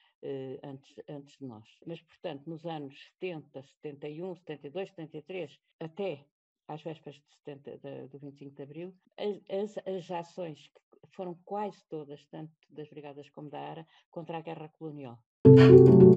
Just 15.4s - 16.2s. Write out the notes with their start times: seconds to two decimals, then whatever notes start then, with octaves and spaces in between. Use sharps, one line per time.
15.45 C3 A4
15.69 F#4
15.73 G4
15.86 F#3 A3
16.00 F#4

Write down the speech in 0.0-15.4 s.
eh, antes, antes de nós. Mas, portanto, nos anos 70, 71, 72, 73, até às vésperas de 70, de, do 25 de Abril, as, as ações que foram quase todas, tanto das Brigadas como da ARA, contra a guerra colonial.